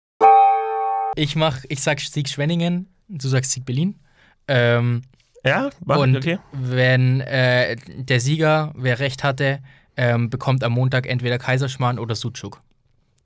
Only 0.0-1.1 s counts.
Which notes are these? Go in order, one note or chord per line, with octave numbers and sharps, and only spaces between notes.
A4 C#5 G5 D#6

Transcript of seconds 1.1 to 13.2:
Ich mach, ich sag Sieg Schwenningen, du sagst Sieg Berlin. Ähm, Ja, mach und okay. wenn äh, der Sieger, wer recht hatte, ähm, bekommt am Montag entweder Kaiserschmarrn oder Sucuk.